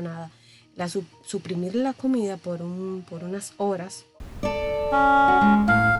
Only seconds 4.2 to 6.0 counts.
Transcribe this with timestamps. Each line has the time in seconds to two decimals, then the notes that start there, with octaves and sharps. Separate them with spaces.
4.43 A4 D5
4.92 C#4
5.28 F#4
5.41 G#3
5.68 A2 F5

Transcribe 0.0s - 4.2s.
nada, la, suprimir la comida por, un, por unas horas,